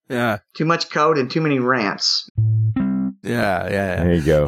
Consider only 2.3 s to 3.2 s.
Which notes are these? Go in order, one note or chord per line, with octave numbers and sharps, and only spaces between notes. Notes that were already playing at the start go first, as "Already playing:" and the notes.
A2
G3 C4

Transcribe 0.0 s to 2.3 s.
Yeah. Too much code and too many rants.